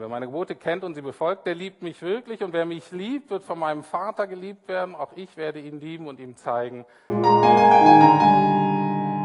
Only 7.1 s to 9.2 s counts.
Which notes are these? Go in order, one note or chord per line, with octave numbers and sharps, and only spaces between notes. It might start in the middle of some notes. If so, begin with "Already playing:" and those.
Already playing: A#2 G#3
G#3 A#5
A#3 G#5
A#3 G#5
G5
D#3 G#5
D3 A#5
G3 G#5